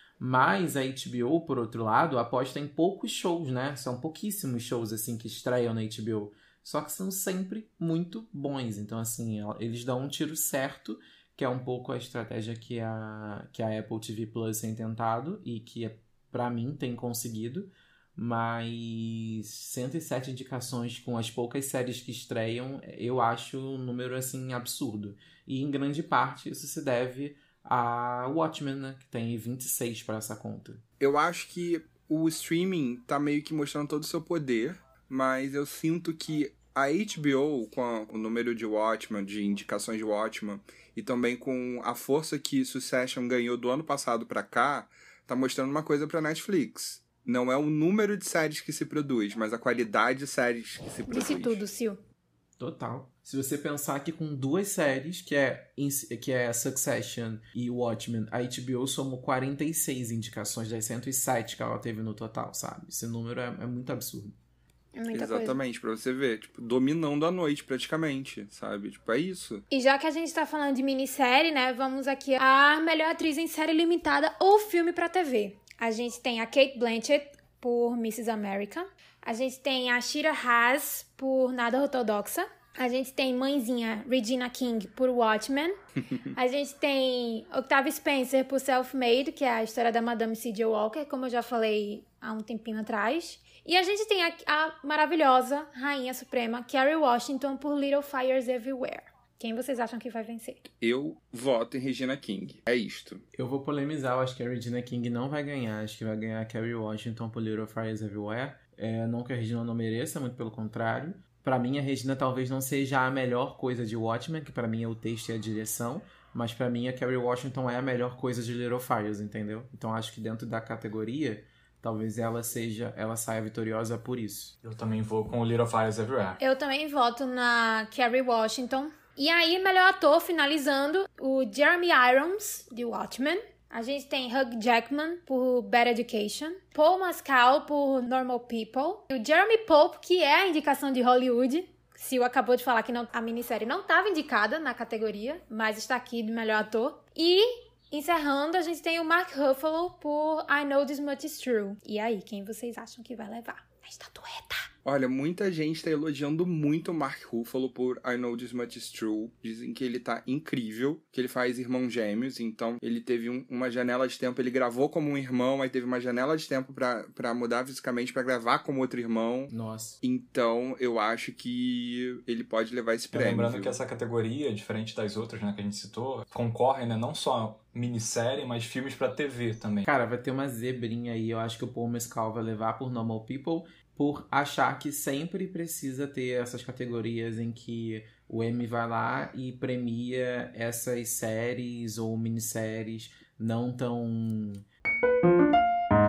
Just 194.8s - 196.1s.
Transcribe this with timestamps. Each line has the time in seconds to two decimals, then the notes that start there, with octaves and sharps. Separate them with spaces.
194.85 C#7
195.03 B4
195.23 F3
195.39 D4
195.53 F5
195.91 G#2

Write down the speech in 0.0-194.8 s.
Mas a HBO, por outro lado, aposta em poucos shows, né? São pouquíssimos shows assim que estreiam na HBO. Só que são sempre muito bons. Então, assim, eles dão um tiro certo, que é um pouco a estratégia que a, que a Apple TV Plus tem tentado e que, para mim, tem conseguido mas 107 indicações com as poucas séries que estreiam, eu acho um número assim absurdo. E em grande parte isso se deve a Watchmen, né, que tem 26 para essa conta. Eu acho que o streaming tá meio que mostrando todo o seu poder, mas eu sinto que a HBO, com a, o número de Watchmen, de indicações de Watchmen, e também com a força que Succession ganhou do ano passado para cá, tá mostrando uma coisa pra Netflix não é o número de séries que se produz, mas a qualidade de séries que se produz. Disse tudo, Sil. Total. Se você pensar que com duas séries, que é, que é Succession e Watchmen, a HBO somou 46 indicações das 107 que ela teve no total, sabe? Esse número é, é muito absurdo. É muita Exatamente, coisa. pra você ver, tipo, dominando a noite praticamente, sabe? Tipo, é isso. E já que a gente tá falando de minissérie, né, vamos aqui a melhor atriz em série limitada ou filme pra TV. A gente tem a Kate Blanchett por Mrs. America. A gente tem a Shira Haas por Nada Ortodoxa. A gente tem mãezinha Regina King por Watchmen. a gente tem Octavia Spencer por Self-Made, que é a história da Madame C.J. Walker, como eu já falei há um tempinho atrás. E a gente tem a, a maravilhosa Rainha Suprema Carrie Washington por Little Fires Everywhere. Quem vocês acham que vai vencer? Eu voto em Regina King. É isto. Eu vou polemizar. Eu acho que a Regina King não vai ganhar. Acho que vai ganhar a Carrie Washington por Little Fires Everywhere. É, não que a Regina não mereça, muito pelo contrário. Para mim, a Regina talvez não seja a melhor coisa de Watchmen, que para mim é o texto e a direção. Mas para mim, a Carrie Washington é a melhor coisa de Little Fires, entendeu? Então acho que dentro da categoria, talvez ela seja, ela saia vitoriosa por isso. Eu também vou com o Little Fires Everywhere. Eu também voto na Carrie Washington. E aí, melhor ator, finalizando, o Jeremy Irons, de Watchmen. A gente tem Hugh Jackman por Bad Education. Paul Mescal por Normal People. E o Jeremy Pope, que é a indicação de Hollywood. Sil acabou de falar que não, a minissérie não estava indicada na categoria, mas está aqui de melhor ator. E, encerrando, a gente tem o Mark Ruffalo por I Know This Much Is True. E aí, quem vocês acham que vai levar a estatueta? Olha, muita gente tá elogiando muito o Mark Ruffalo por I Know This Much Is True. Dizem que ele tá incrível, que ele faz irmãos gêmeos, então ele teve um, uma janela de tempo, ele gravou como um irmão, aí teve uma janela de tempo para mudar fisicamente para gravar como outro irmão. Nossa. Então, eu acho que ele pode levar esse prêmio. Lembrando viu? que essa categoria, diferente das outras, né, que a gente citou, concorre, né, não só minissérie, mas filmes pra TV também. Cara, vai ter uma zebrinha aí. Eu acho que o Paul Mescal vai levar por Normal People. Por achar que sempre precisa ter essas categorias em que o Emmy vai lá e premia essas séries ou minisséries não tão.